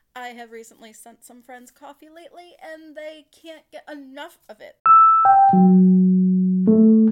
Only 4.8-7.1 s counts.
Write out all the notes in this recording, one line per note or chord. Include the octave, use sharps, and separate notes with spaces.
E6
G5
F#3
A3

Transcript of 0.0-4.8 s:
I have recently sent some friends coffee lately, and they can't get enough of it.